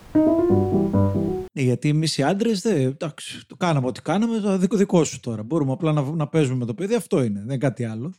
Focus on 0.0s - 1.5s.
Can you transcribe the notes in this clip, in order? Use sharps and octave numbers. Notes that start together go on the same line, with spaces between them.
D#4
E4
F4
G2 F#4
E3 G3
G2
E3 G3
F#4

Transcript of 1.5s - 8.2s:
Ναι, γιατί εμείς οι άντρες, εντάξει, το κάναμε ό,τι κάναμε, το δικό, δικό σου τώρα. Μπορούμε απλά να, να παίζουμε με το παιδί, αυτό είναι, δεν κάτι άλλο.